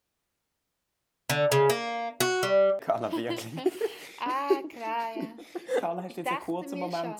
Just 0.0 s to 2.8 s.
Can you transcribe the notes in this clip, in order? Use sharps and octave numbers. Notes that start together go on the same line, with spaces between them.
D3
C#3
A#3
F#4
G3